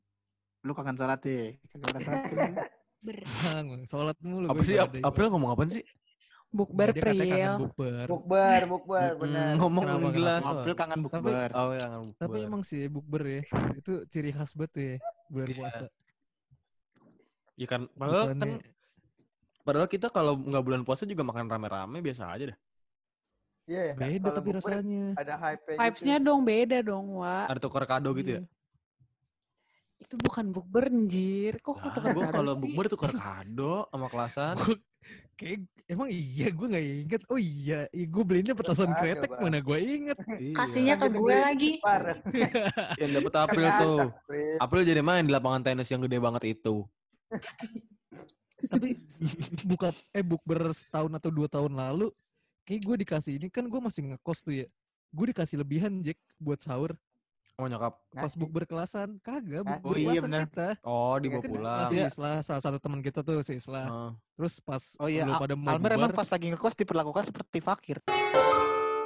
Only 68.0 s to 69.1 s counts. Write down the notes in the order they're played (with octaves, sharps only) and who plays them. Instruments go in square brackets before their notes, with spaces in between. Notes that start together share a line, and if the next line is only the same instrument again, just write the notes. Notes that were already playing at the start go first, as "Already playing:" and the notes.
[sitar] F#4 [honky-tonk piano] G#4
[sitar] D4 A4 [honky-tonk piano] C5
[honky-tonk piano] D#6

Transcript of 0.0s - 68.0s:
Lu kangen sholat deh. Kagak pernah sholat kan? Ber. Bang, sholat mulu. Apa gue sih? Ap- April ngomong apa sih? Bukber kangen Priel. bukber. Bukber, bukber, benar. ngomong Kenapa, gelas. April kangen bukber. Oh, ya, kangen Tapi bukber. emang sih bukber ya. Itu ciri khas banget tuh ya bulan Iya. puasa. Iya kan, padahal kan Bukannya- padahal kita kalau nggak bulan puasa juga makan rame-rame biasa aja dah. Iya, ya. beda Kalau tapi rasanya. Ada hype Vibes-nya dong beda dong, Wak. Ada tukar kado gitu ya. Iya. Itu bukan bukber, anjir. Kok Nah, tukar gue kado kalau bukber tukar kado sama kelasan. Kayak emang iya gue nggak inget. Oh iya, gue belinya petasan kretek Bang. mana gue inget. Iya. Kasihnya ke gue lagi. Yang dapet April tuh. April jadi main di lapangan tenis yang gede banget itu. Tapi buka eh bukber setahun atau dua tahun lalu, kayak gue dikasih ini kan gue masih ngekos tuh ya. Gue dikasih lebihan Jack buat sahur. Oh nyokap. Pas bukber kelasan, kagak bukber oh iya, bener. kita. Oh dibawa Kan pulang. Si Islah, salah satu teman kita tuh si Islah. Heeh. Terus pas Oh iya, Al- pada mau Almer emang pas lagi ngekos diperlakukan seperti fakir